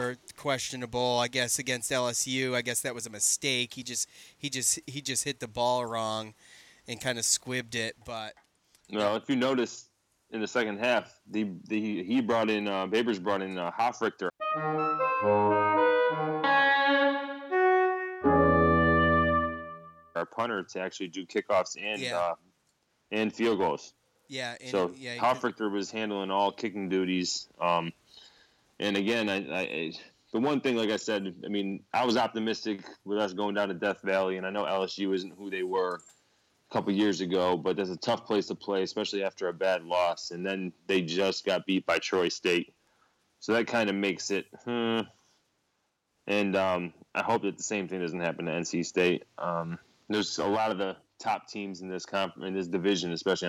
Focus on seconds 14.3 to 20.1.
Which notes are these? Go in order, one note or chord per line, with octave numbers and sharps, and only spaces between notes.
D#5
D#3
E6
C5
G#2
D#4
B4
D#3
C#4
F#4
E2 C#4 G#4 D5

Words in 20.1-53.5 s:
our punter, to actually do kickoffs and Yeah. uh, and field goals. yeah, and, so yeah, Hofrichter was handling all kicking duties. Um, and again, I, I, the one thing, like I said, I mean, I was optimistic with us going down to Death Valley, and I know LSU isn't who they were a couple years ago, but that's a tough place to play, especially after a bad loss. And then they just got beat by Troy State, so that kind of makes it. Hmm. And um, I hope that the same thing doesn't happen to NC State. Um, there's a lot of the top teams in this comp- in this division, especially